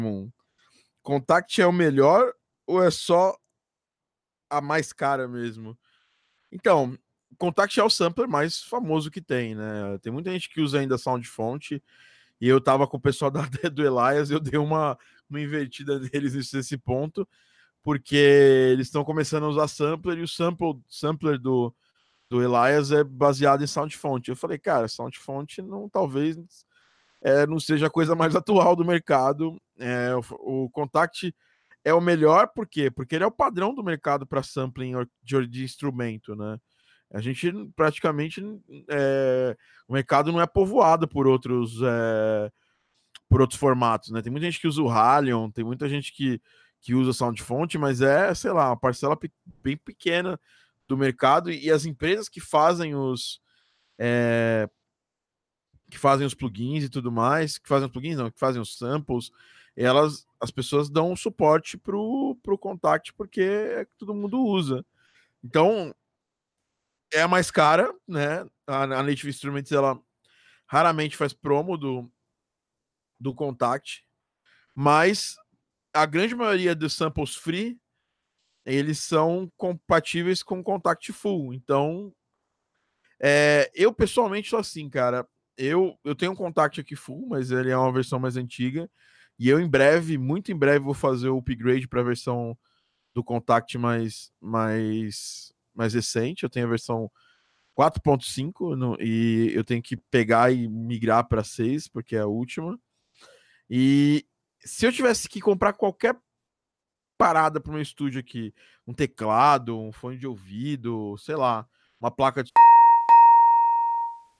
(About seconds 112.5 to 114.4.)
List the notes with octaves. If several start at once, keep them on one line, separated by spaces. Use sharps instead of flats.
A#5
A#5